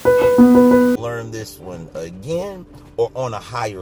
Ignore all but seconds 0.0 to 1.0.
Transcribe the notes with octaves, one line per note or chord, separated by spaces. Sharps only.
B4
B4
B3
B4
B4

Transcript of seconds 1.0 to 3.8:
learn this one again or on a higher